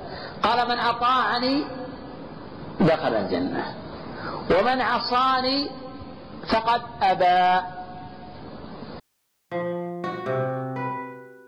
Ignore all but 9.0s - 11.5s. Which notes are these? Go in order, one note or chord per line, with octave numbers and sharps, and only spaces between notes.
F3
F#4
C3
B4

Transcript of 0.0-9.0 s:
قال من أطاعني دخل الجنة. ومن عصاني فقد أبى.